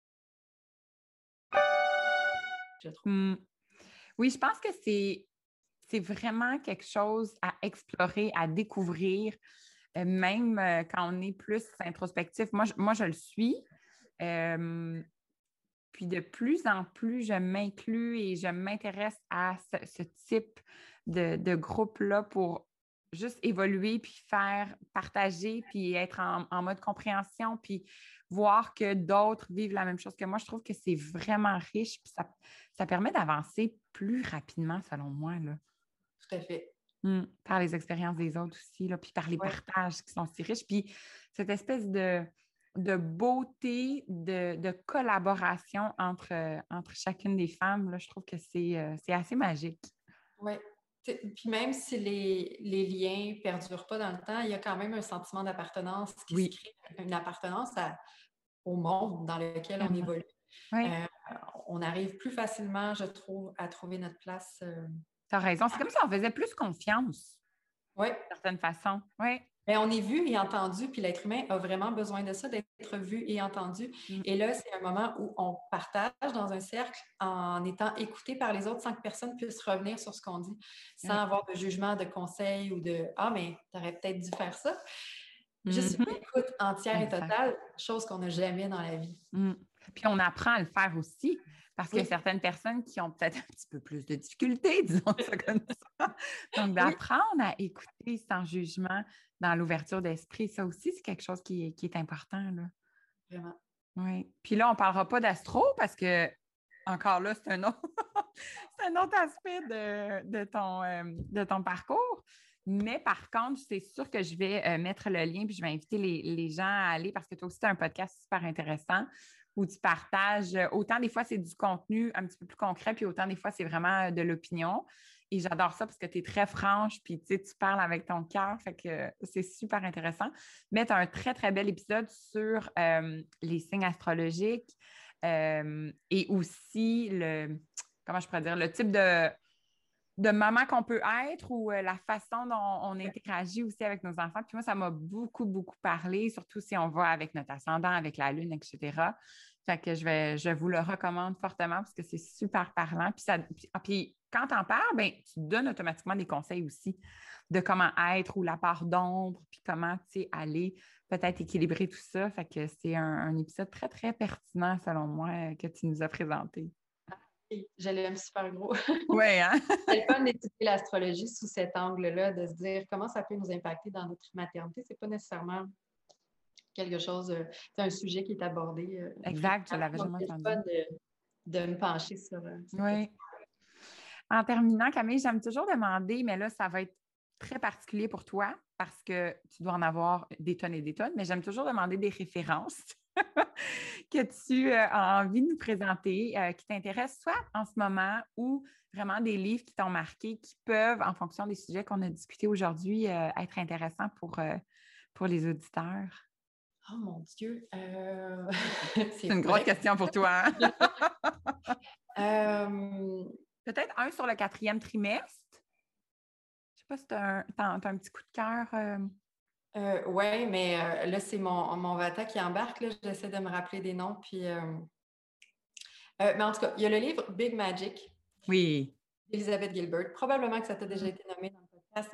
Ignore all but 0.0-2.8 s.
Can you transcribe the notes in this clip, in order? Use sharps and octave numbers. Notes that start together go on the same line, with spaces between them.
D5 F#5 G5 D#6